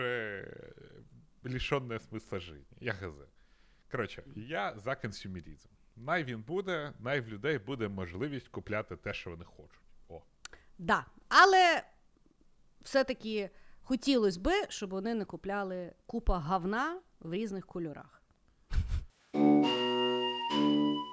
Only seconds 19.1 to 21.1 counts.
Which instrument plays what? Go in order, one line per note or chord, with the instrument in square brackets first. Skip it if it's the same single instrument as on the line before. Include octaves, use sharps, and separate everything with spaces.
[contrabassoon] D2 [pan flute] F#5
[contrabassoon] B2 [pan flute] A#5
[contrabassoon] D2 [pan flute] B5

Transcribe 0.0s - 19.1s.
э, лишенное смысла жизни. Я хз. Коротше, я за консюмеризм. Най він буде, най в людей буде можливість купляти те, що вони хочуть. О. Да. Але все-таки хотілося би, щоб вони не купляли купа говна в різних кольорах.